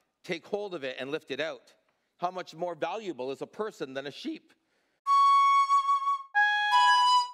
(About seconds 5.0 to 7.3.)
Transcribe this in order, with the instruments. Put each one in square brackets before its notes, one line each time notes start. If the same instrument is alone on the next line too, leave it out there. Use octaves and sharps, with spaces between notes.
[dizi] C#6
[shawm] G#5
[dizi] B5